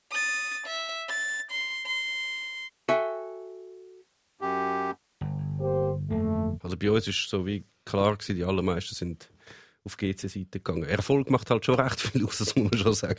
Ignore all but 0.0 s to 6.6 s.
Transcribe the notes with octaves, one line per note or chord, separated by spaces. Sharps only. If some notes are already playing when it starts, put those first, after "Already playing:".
D#6 A6
E5
A6
C6
C6
F#4 A4 E5 G5 G#5
F#2 G4
G1
A#3 G4 C5
G1 F2 A3 A#3